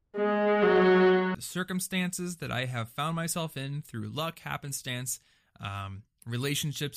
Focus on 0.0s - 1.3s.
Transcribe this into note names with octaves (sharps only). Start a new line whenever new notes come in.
G#3
F#3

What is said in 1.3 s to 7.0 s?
the circumstances that I have found myself in through luck, happenstance, um, relationships